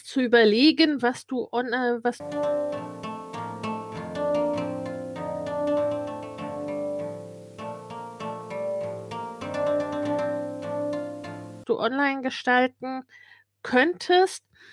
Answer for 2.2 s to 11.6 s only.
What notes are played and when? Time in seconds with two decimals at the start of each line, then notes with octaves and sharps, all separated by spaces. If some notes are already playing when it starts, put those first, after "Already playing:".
Already playing: G2 D3 F3
2.32 D4
2.43 C4
2.72 A#2 F3 A3
3.03 A3
3.33 A2 F3 A#3
3.63 A3
3.92 F2 C3 D#3 F4
4.15 D4
4.34 A#3
4.53 A2 F3 C4
4.85 F4
5.16 F2 D3 F3 D#4
5.46 D4
5.67 D4
5.77 A2 F3 C4
5.91 C4
6.07 A3
6.22 A3
6.38 G2 D3 F3 A3
6.68 G3
6.99 A2 F3
7.58 A#2 F3 A3
7.90 A#3
8.20 A#2 F3 A3
8.50 G3
8.81 A2 F3
9.11 A#3
9.41 G2 D#3 C4
9.54 D4
9.66 C4
9.80 D4
9.92 C4
10.02 A2 F3 D4
10.18 C4
10.62 A2 F3 D4
10.93 F4
11.24 A2 F3 F4